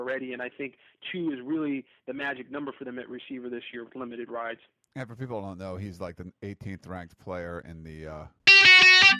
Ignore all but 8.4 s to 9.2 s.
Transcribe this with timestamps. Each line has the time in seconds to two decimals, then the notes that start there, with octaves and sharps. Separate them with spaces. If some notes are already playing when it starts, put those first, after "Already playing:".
8.48 G4
8.66 F#4
8.83 F#4
9.03 G4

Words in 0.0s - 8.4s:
already. And I think two is really the magic number for them at receiver this year with limited rides. And for people who don't know, he's like the 18th ranked player in the, uh,